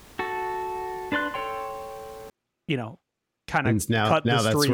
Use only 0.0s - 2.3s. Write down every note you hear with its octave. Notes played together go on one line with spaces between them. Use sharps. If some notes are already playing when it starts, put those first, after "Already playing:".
F#4 A4
D4 B4 D5 C6 F#6
A4 C#5 G5 C6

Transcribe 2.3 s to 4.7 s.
you know, kind of now, cut now the that's stream.